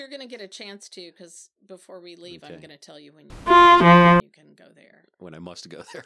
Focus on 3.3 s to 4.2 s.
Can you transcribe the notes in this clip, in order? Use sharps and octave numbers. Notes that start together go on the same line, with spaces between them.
F4
F3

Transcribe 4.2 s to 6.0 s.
you can go there when I must go there.